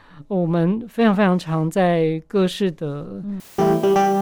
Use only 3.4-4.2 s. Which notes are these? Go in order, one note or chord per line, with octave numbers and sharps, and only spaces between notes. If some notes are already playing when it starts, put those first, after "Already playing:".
E3 G3 A3 E4 G4
G3 G4
G3 G4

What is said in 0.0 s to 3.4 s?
我们非常非常常在各式的